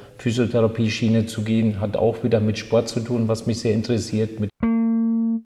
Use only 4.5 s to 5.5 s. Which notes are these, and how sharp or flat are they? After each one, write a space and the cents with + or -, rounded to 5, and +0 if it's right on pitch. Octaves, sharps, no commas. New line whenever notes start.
A#3 -40